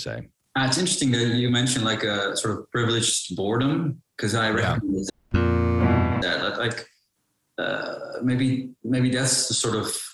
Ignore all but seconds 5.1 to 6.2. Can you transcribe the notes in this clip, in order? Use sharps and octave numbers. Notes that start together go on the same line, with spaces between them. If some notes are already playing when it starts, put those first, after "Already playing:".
F2 A#2
G2 B2 E3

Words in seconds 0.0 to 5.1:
say. Uh, it's interesting that you mentioned like a sort of privileged boredom because I recognize